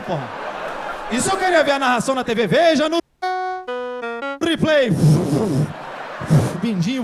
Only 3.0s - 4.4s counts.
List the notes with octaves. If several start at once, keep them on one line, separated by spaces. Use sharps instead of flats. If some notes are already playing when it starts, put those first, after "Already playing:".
F#4
B3
A#3
C#4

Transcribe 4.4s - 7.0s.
replay. Bindinho